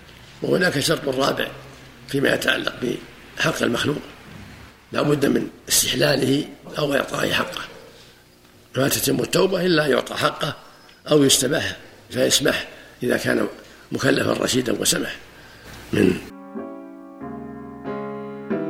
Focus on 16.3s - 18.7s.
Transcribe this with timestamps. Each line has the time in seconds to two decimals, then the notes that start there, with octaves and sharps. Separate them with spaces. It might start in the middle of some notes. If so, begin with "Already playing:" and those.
Already playing: G3 C#4 G4 C#5
16.55 G3 C#4 E4 G4 C#5
17.21 D#2 C#3 G#3
17.85 C#3 G#3 C#4
18.50 D#3 G3 B3 E4